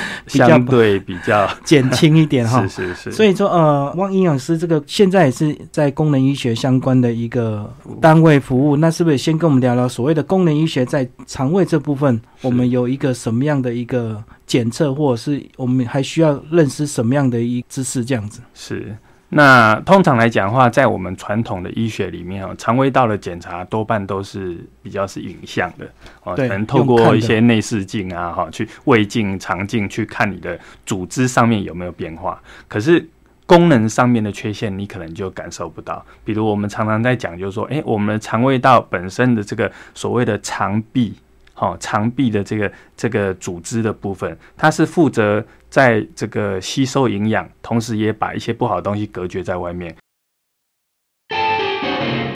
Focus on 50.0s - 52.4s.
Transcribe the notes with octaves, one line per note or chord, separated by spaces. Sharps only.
A4 G5 A5
G4 G#5
C#4 D#4 F#4 C5 C#5
C2 C#3 A3 A#3 F4